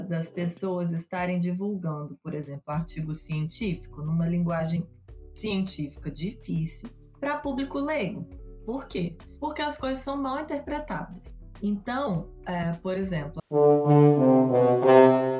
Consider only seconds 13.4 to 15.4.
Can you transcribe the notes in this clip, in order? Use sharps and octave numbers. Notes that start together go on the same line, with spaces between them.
D3
D3
C3
B2
C3